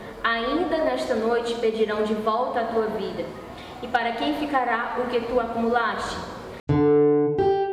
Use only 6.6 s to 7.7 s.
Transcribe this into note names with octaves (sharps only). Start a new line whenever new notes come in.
D3
G4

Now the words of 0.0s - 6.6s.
ainda nesta noite pedirão de volta a tua vida. E para quem ficará o que tu acumulaste?